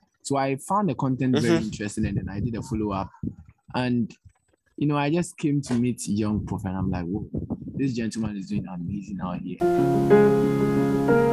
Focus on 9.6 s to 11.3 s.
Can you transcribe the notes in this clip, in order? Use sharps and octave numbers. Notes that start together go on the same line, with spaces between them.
F3 F4
C#3
G#3
F3 G#3 G#4
G#3
C#3
G#3
C#3
G#3
C#3 A#3 A#4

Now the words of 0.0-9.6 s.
So I found the content very mm-hmm. interesting, and then I did a follow up. And you know, I just came to meet young prophet, and I'm like, whoa, this gentleman is doing amazing out here.